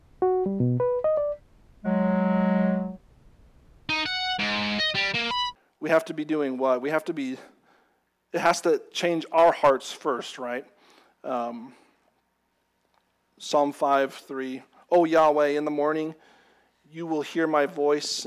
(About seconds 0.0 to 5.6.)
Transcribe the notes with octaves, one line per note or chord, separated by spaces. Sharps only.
F#4
G3
B2
B4
D#5
D5
F#3 G#3
D#4
F#5
G#2
D#5
G3
A#3
B5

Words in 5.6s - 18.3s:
we have to be doing what? We have to be, it has to change our hearts first, right? Um, Psalm 5 3. Oh Yahweh, in the morning you will hear my voice.